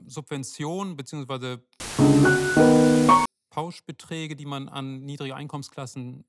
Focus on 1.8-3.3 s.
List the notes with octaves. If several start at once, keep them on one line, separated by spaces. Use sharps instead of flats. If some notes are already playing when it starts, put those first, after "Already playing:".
C#2 D3
F#4 F#6
D#3 B3
A#5 C#6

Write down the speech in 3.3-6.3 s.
Pauschbeträge, die man an niedrige Einkommensklassen